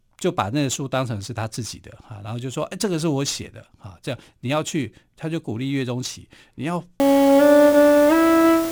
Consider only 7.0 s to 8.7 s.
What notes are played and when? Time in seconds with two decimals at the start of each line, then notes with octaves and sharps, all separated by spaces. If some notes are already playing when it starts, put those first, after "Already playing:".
Already playing: C#4
7.40 D4
7.75 D4
8.10 E4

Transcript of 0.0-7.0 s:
就把那个书当成是他自己的哈，然后就说：“哎，这个是我写的啊，这样你要去。”他就鼓励岳钟琪：“你要